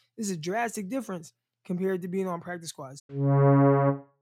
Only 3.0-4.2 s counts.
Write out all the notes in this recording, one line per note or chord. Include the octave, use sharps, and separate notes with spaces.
C#3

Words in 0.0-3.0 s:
This is a drastic difference compared to being on practice squad.